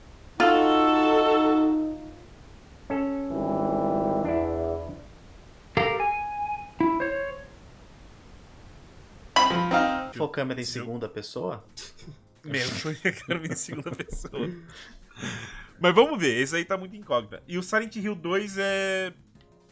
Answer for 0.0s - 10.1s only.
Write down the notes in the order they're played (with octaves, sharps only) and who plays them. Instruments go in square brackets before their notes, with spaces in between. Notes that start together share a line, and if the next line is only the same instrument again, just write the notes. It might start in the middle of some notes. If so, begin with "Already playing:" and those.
[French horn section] D#4 [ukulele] F4 [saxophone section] F#4 A4
[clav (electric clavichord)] C#4 A4
[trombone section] G#1 E3 G3
[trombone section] E2 [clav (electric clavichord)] D4 E4
[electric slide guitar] G4 A4 A#4 F5
G#5
E4
C5 C#5
[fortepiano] C4 [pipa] B5
[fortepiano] F3
C4 D#4 F5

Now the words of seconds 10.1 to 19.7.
se for câmera em segunda pessoa. Mesmo, eu quero ver em segunda pessoa. Mas vamos ver, esse aí tá muito incógnita. E o Silent Hill 2 é.